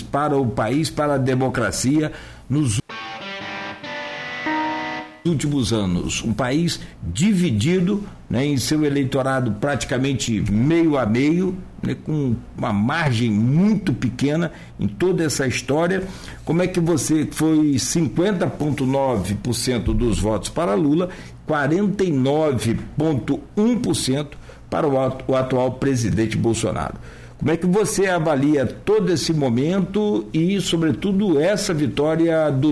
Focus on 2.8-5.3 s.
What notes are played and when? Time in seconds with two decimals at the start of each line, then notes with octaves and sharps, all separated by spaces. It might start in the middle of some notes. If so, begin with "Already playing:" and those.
2.90 C#5 G5
3.22 G3
3.41 G#2 G3
3.84 B3 D4
4.46 D#4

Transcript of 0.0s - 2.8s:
para o país, para a democracia nos